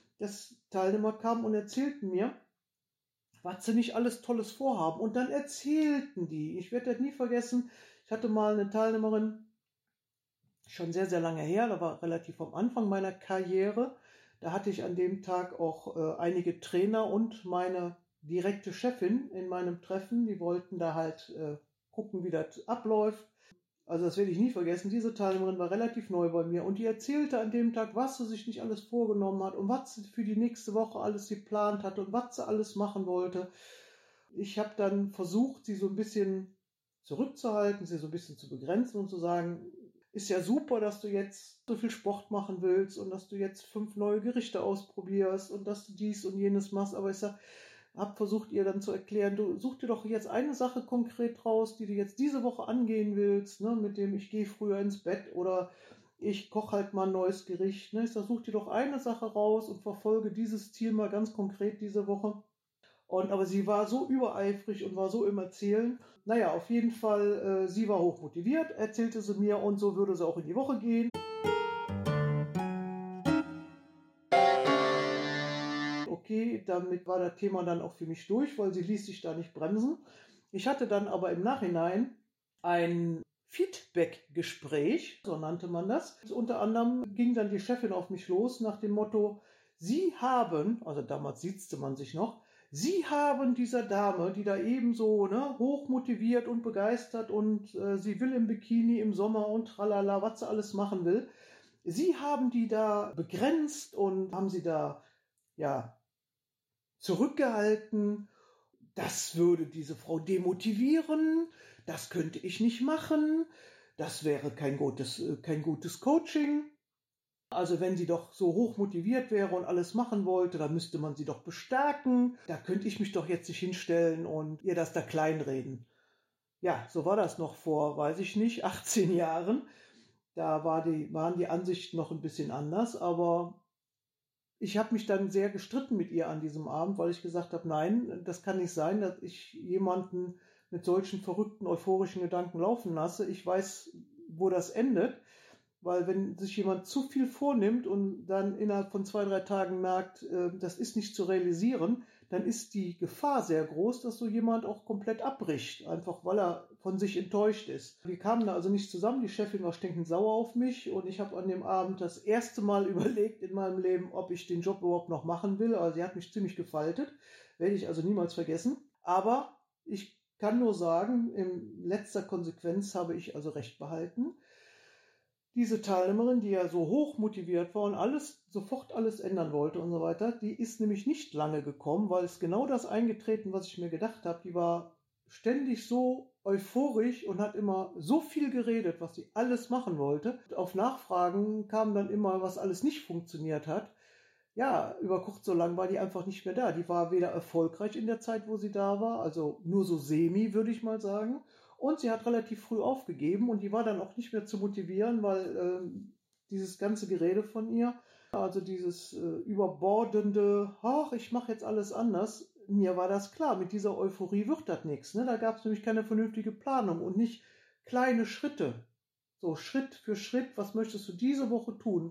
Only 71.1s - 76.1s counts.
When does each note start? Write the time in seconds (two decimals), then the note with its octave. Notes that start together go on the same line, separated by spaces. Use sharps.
71.14 A4
71.44 G#4 A#4
71.88 G2
72.06 D2 D3 D4
72.55 F#3 G#5
73.25 C#4 D#4 E5
74.32 C3 F#4 C#5 F5 G5
74.65 D3 A3 C#4 D4